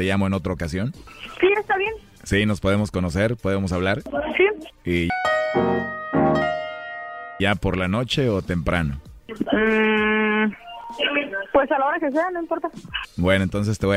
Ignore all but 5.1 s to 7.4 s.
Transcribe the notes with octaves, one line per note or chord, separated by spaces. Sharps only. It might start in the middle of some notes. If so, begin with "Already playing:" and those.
Already playing: F#5
D#5
F2 C3 F#3 A#3
D#2 D#3 G#3 C#4 F4
D#5
F5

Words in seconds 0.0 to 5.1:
llamo en otra ocasión? Sí, está bien. Sí, nos podemos conocer, podemos hablar. Sí. ¿Y